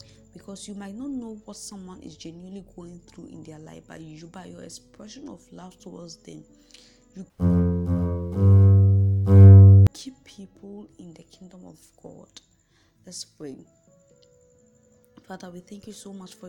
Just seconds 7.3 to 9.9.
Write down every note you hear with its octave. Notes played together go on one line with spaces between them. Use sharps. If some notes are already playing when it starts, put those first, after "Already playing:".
F2
F2
G2
G2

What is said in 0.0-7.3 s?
because you might not know what someone is genuinely going through in their life, but you, by your expression of love towards them, you